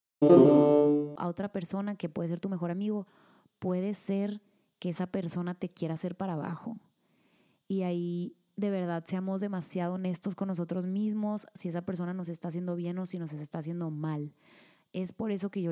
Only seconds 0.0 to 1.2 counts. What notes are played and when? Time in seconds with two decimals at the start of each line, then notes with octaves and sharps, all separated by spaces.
0.21 D3
0.29 F3
0.36 C3
0.44 D3